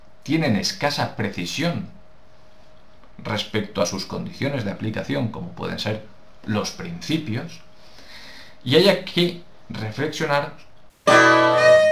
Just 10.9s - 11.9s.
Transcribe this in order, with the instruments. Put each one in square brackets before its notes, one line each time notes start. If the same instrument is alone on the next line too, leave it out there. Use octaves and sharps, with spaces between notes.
[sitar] B2 A3 D5 [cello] E4
[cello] D#5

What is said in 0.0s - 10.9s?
tienen escasa precisión respecto a sus condiciones de aplicación, como pueden ser los principios, y haya que reflexionar